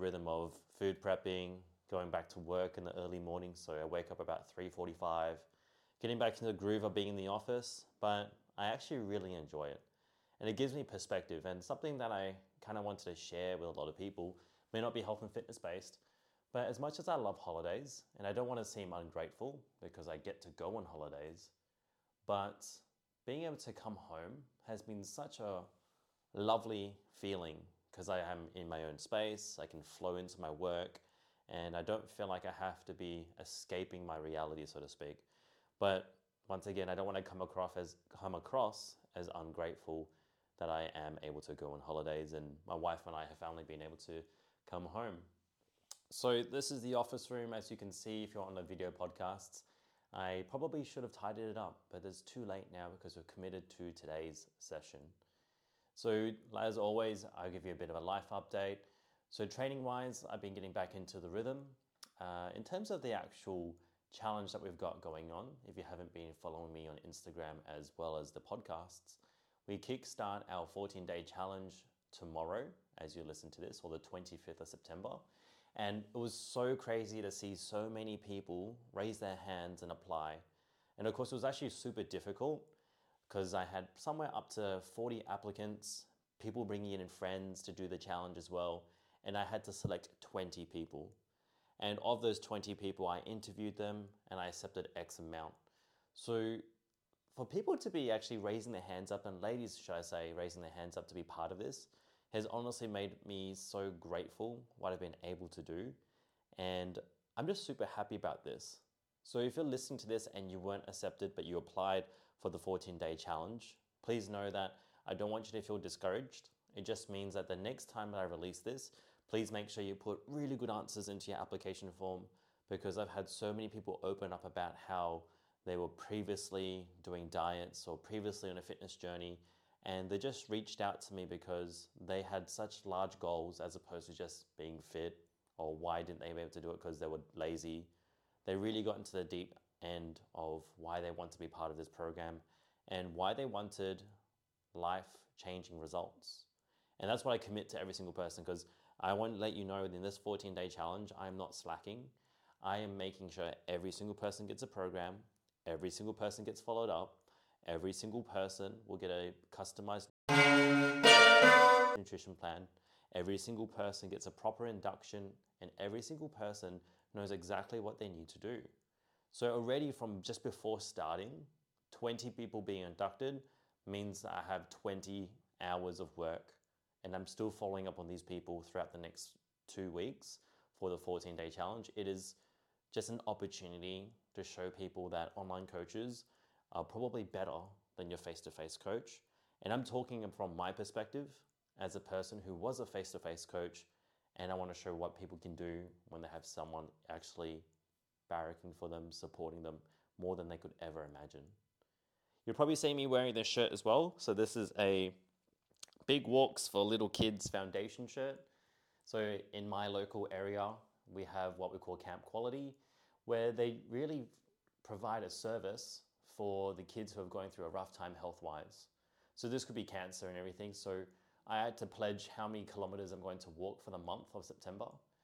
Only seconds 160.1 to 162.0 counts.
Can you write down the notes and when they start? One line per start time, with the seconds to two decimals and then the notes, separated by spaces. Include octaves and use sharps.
160.29 C#3
161.03 A3 A#4 D5
161.42 B3